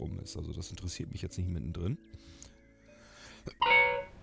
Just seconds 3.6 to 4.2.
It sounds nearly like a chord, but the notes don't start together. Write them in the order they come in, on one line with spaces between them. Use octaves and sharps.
A#5 B4 C#5